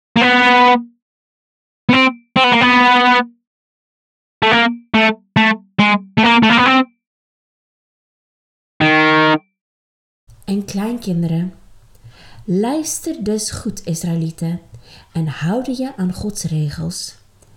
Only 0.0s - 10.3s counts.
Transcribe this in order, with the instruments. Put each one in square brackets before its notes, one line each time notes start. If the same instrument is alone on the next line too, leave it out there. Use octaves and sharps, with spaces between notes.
[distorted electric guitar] A#3
B3
B3
C4
C4
B3
A#3
B3
A3
A#3
A3
A3
G#3
A3
A#3
A3
A#3
B3
C4
D#3